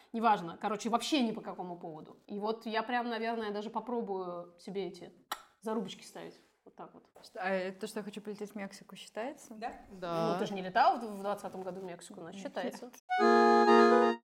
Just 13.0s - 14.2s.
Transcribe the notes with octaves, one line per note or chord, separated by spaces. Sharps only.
F#5
A#3 F4 G#4 G#5
A#3 F4 G#4 A#5
G#5
B4
A#5